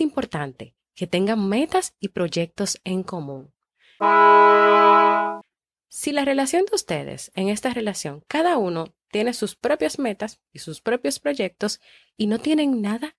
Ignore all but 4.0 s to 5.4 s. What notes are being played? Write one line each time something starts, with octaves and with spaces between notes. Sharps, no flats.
G#3 E4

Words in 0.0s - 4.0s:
importante que tengan metas y proyectos en común.